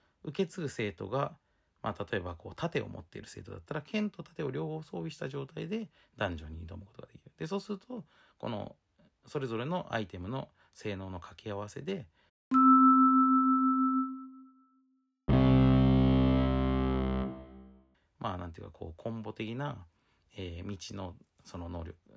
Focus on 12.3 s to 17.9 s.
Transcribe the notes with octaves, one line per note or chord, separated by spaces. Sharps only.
C4 E6
C2 C3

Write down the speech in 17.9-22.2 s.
まあなんていうかこうコンボ的な、えー、未知のその能力